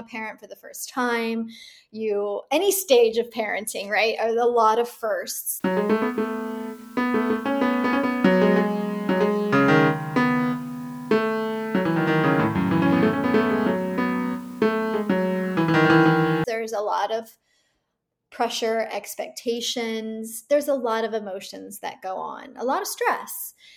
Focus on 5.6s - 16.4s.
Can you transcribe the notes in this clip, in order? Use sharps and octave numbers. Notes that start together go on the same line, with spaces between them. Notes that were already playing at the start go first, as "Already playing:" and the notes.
F#3
G#3
A3
B3
A3
B3
A3
A3
C#4
B3
B3
C#4
B3
F#3
G#3
G#3
F#3
G#3
C#3
D#3
B3
A3
F#3
E3
D#3
D#3
C#3
A2
F#2
E3
C#4
B3
A3
C#4
B3
A3
G#3
F#3
B3
A3
G#3
F#3
E3
E3
D#3
D#3
E3
E3